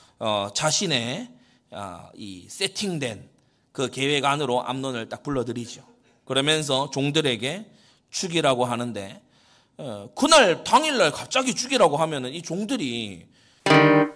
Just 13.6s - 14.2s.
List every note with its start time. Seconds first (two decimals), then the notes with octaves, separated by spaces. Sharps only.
13.66 G3
13.70 D#3
13.74 D3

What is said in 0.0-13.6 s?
어, 자신의 아, 이 세팅된 그 계획 안으로 암론을 딱 불러들이죠. 그러면서 종들에게 죽이라고 하는데 어, 그날 당일날 갑자기 죽이라고 하면은 이 종들이